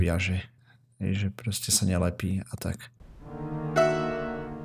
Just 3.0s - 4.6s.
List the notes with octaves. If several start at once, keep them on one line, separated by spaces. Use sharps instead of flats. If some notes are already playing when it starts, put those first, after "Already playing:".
D3 D#3 A#3
F#4 E5